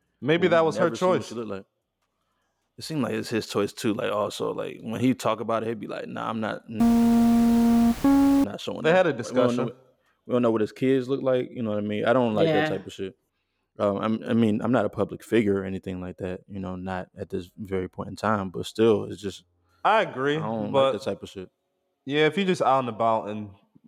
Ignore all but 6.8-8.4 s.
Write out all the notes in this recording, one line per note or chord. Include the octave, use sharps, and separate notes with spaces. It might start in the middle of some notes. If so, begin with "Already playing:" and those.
Already playing: A#3
C#4